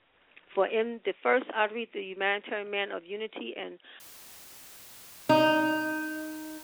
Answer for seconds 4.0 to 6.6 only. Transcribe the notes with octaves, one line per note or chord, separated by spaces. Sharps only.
D#4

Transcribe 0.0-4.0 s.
For in the first outreach, the humanitarian man of unity and